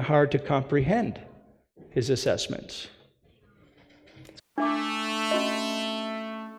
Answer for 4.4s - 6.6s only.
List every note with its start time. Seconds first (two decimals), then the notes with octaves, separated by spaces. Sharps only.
4.58 A3 D4 E5 D6
5.31 C#4 F#4 D#5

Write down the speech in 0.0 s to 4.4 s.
hard to comprehend his assessments. It's